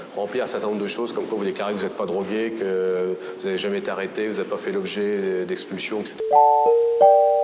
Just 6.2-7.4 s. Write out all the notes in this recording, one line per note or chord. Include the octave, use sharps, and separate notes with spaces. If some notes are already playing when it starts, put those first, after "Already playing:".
Already playing: A4
D5 F#5 A5
A#4
D5 G5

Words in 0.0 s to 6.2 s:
remplir un certain nombre de choses, comme quoi vous déclarez que vous n'êtes pas drogué, que vous n'avez jamais été arrêté, vous n'avez pas fait l'objet d'expulsion, etc.